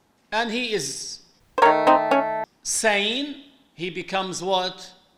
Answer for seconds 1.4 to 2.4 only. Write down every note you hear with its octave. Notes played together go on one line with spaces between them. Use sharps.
C5
D#3 A3 A#4 C#5
C4 D#4
C#4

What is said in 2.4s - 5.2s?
sane, he becomes what?